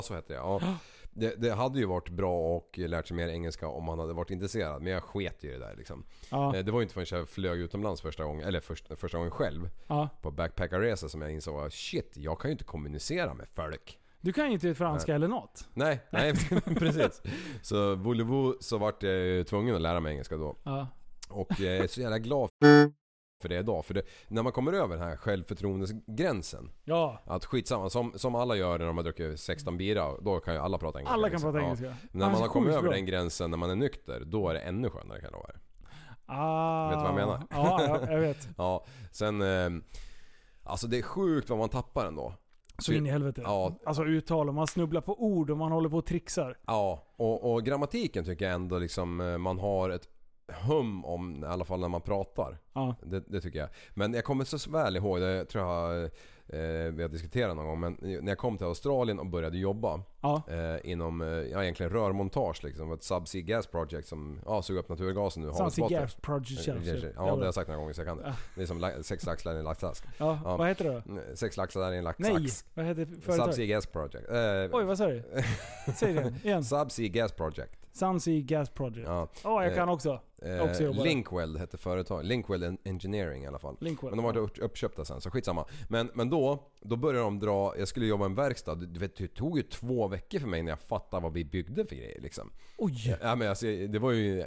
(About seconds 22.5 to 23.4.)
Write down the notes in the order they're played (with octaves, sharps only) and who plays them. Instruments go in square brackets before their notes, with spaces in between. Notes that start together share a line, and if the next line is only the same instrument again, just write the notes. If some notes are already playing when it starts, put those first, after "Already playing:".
[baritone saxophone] D3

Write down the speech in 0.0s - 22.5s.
så heter det. Ja. Det, det hade ju varit bra och lärt sig mer engelska om man hade varit intresserad. Men jag sket ju i det där liksom. Ja. Eh, Det var ju inte förrän jag flög utomlands första gången, eller först, första gången själv. Ja. På backpackarresa som jag insåg att shit, jag kan ju inte kommunicera med folk. Du kan ju inte franska eller något. Nej, nej precis. Så voulez-vous så vart jag ju tvungen att lära mig engelska då. Ja. Och jag är så jävla glad